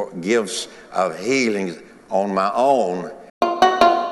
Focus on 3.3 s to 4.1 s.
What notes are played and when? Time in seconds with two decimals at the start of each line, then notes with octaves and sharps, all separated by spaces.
3.42 F4
3.62 F#4
3.81 F4